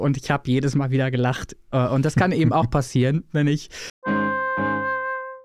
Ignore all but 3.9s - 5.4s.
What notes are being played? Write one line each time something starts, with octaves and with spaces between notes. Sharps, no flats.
G#2 D#3 G#3 C#4 C5
G#2 D#3 G#3 C#4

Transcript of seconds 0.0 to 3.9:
Und ich habe jedes Mal wieder gelacht. Äh, und das kann eben auch passieren, wenn ich,